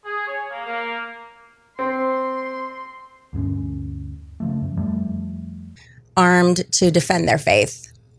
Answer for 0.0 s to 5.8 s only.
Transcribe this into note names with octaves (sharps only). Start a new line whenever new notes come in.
G#4
C#5
A#3
A#3
C4 C6
D2 G2 B3 C#4
C#3 F3 A3
F#2
F2 F3 G3 A3